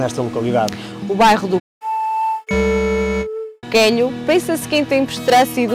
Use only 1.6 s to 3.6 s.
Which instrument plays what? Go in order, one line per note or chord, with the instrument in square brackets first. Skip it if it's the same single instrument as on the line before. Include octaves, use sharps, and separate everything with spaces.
[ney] A5
[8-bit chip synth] C#2 G3 C#7 [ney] A4